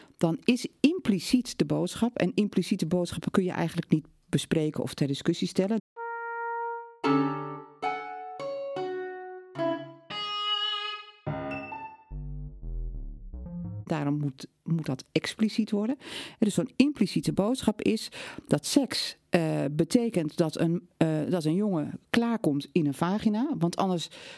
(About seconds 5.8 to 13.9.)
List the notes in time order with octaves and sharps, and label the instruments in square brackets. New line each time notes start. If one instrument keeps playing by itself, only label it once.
[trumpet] A#4
[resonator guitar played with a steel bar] D3 C#4 G4 A4 A5 A#5
A4 F#5 G#5
C#5
F#4
C#3 E4
[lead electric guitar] G#4
[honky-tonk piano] C#2
E7
A5
[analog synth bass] G1
E1
D1
B1
F3
G#2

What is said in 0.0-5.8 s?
dan is impliciet de boodschap. En impliciete boodschappen kun je eigenlijk niet bespreken of ter discussie stellen.